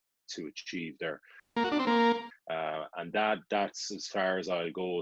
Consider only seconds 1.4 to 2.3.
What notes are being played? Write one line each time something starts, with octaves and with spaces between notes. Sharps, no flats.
A#3
F#4
D4
C4
A#3